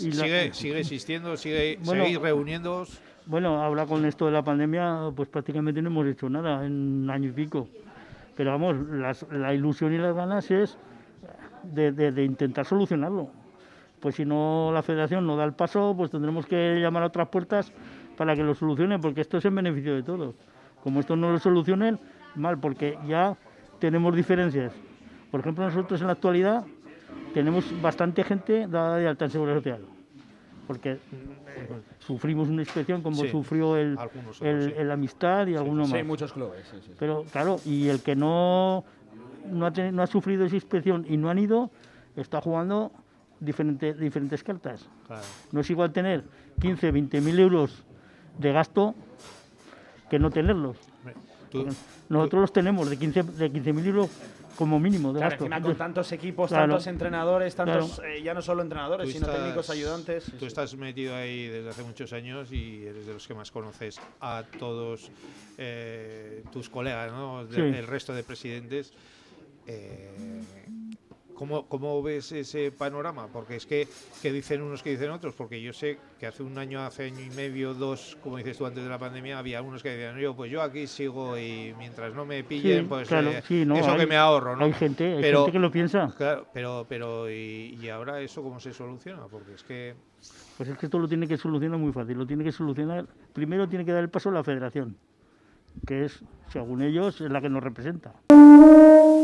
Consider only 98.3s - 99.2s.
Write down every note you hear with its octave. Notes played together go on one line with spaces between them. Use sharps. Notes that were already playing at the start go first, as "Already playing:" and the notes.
Already playing: D4
D#4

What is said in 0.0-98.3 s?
y la- ¿Sigue, sigue existiendo? ¿Sigue, Bueno, ¿Seguís reuniéndoos? Bueno, ahora con esto de la pandemia, pues prácticamente no hemos hecho nada en un año y pico. Pero vamos, las- la ilusión y las ganas es de, de- de intentar solucionarlo. Pues si no la federación no da el paso, pues tendremos que llamar a otras puertas para que lo solucionen, porque esto es en beneficio de todos. Como esto no lo solucionen, mal, porque ya tenemos diferencias. Por ejemplo, nosotros en la actualidad tenemos bastante gente dada de alta en seguridad social porque eh, sufrimos una inspección como Sí, sufrió el, algunos el, sí. el Amistad y alguno Sí, más. hay muchos clubes. sí, sí. Pero claro, y el que no, no, ha, no ha sufrido esa inspección y no han ido, está jugando diferente, diferentes cartas. Claro. No es igual tener 15, 20 mil euros de gasto que no tenerlos. Tú- Nosotros los tenemos de 15 de 15.000 euros como mínimo de Claro, gasto. encima con tantos equipos, Claro. tantos entrenadores, tantos, eh, ya no solo entrenadores, tú sino estás- técnicos ayudantes. Tú estás metido ahí desde hace muchos años y eres de los que más conoces a todos eh, tus colegas, ¿no? De- Sí. el resto de presidentes. Eh, ¿cómo, ¿Cómo ves ese panorama? Porque es que, que dicen unos que dicen otros, porque yo sé que hace un año, hace año y medio, dos, como dices tú antes de la pandemia, había unos que decían, yo pues yo aquí sigo y mientras no me pillen, Sí, pues claro, eh, sí, no, eso hay- que me ahorro, ¿no? Hay gente, hay Pero- gente que lo piensa. Claro, pero, pero ¿y, y ahora eso cómo se soluciona? Porque es que Pues es que esto lo tiene que solucionar muy fácil. Lo tiene que solucionar. Primero tiene que dar el paso a la federación, que es, según ellos, es la que nos representa.